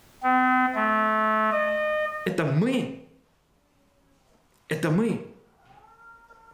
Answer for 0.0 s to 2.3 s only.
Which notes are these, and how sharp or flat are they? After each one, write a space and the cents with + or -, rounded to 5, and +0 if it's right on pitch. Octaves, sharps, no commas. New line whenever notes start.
C4 -45
A3 -25
D#5 -30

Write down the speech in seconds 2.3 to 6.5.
это мы. Это мы.